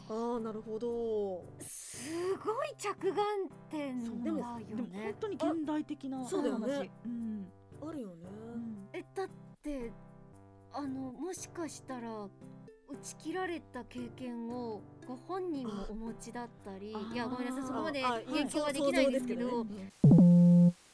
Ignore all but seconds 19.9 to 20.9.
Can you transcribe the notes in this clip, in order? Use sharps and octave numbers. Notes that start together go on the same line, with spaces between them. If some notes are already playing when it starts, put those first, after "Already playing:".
C#3
E3
F3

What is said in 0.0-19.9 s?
ああなるほど。すごい着眼点だよでもでも本ね当に現代的なお話そうだよね。うん。あるよね。うん。えだってあのもしかしたら打ち切られた経験をご本人もお持ちだったりいやごめんなさいそこまであ言及はできないんですけど,、